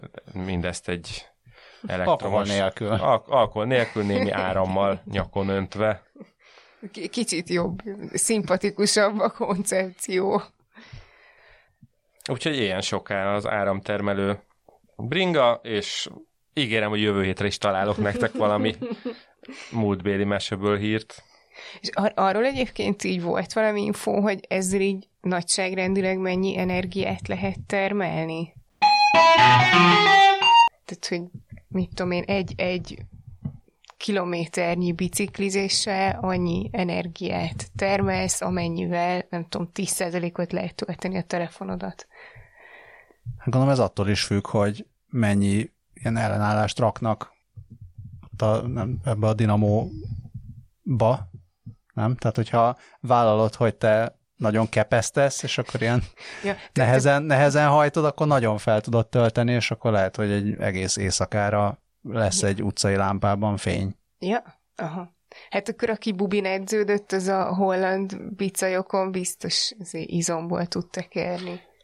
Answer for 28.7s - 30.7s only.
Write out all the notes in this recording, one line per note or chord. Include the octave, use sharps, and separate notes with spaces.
G#5
E4
B2
F#4
F3
G#4
G4
A#5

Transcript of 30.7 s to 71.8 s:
Tehát, hogy mit tudom én, egy-egy kilométernyi biciklizéssel annyi energiát termelsz, amennyivel, nem tudom, 10%-ot lehet tölteni a telefonodat. Hát gondolom ez attól is függ, hogy mennyi ilyen ellenállást raknak a, nem, ebbe a dinamóba, nem? Tehát, hogyha vállalod, hogy te nagyon kepesztesz, és akkor ilyen ja, nehezen, nehezen hajtod, akkor nagyon fel tudod tölteni, és akkor lehet, hogy egy egész éjszakára lesz egy utcai lámpában fény. Ja, aha. Hát akkor aki bubin edződött, az a holland bicajokon biztos izomból tud tekerni.